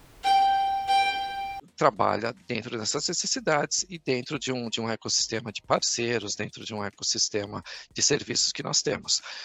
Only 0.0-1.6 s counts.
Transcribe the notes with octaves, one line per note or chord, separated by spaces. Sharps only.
G5
G5